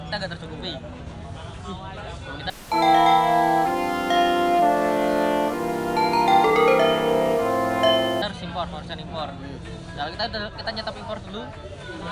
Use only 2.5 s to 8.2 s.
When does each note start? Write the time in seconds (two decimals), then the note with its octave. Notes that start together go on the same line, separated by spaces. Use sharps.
2.71 E3 A#3 E4 A5
2.82 G5
2.94 F5
3.06 G5
3.65 G2 F3 C4 F4
4.10 F5
4.58 F3 A3 D4
5.50 G2 E3 A#3 F4
5.97 A5
6.13 A#5
6.28 G5
6.44 G2 E3 A#3 A4
6.56 A#4
6.68 C5
6.79 E5
7.37 A2 F3 C4 F4
7.83 E5